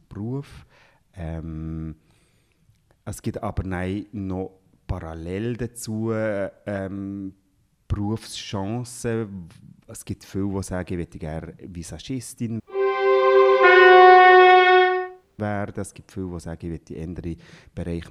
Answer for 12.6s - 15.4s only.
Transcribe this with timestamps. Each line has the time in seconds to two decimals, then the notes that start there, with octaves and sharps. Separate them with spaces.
12.71 G4 C5
13.64 F#4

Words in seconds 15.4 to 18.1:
werden. Es gibt viele, die sagen, ich möchte in den Bereich